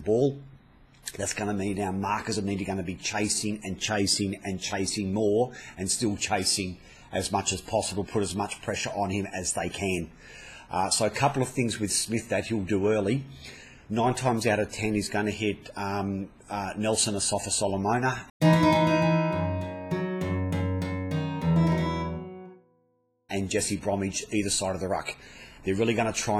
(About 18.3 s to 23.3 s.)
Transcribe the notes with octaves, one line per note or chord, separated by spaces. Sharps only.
E3 D#4
E4
D#4
E3
D#4
E3
F#2
F#2
F#3
F#2
F#2
F#2
D#3 D#4
E2
E4
F#3 D#4
E4